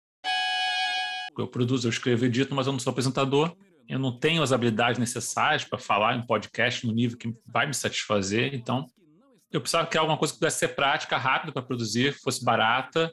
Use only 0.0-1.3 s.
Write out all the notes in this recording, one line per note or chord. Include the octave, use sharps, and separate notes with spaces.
F#5 G#5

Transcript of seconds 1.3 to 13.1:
Eu produzo, eu escrevo, edito, mas eu não sou apresentador, eu não tenho as habilidades necessárias para falar em podcast no nível que vai me satisfazer, então eu precisava criar alguma coisa que pudesse ser prática, rápida para produzir, fosse barata